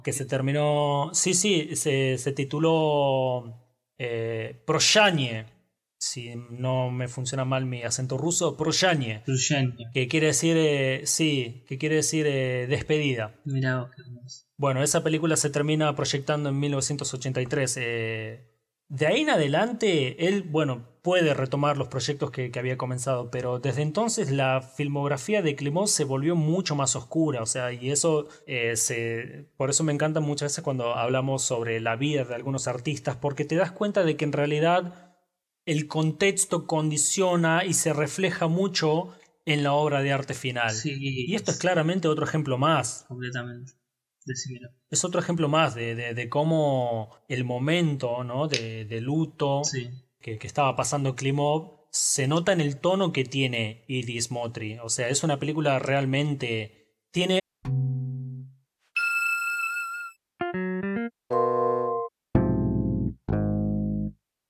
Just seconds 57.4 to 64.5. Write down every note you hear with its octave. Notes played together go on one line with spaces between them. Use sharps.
C3 B3
F6 E7
F4
F#3
G3
A#3
B2 A#4 F5 C6
B1 G#2 C3 F3
G#1 G#2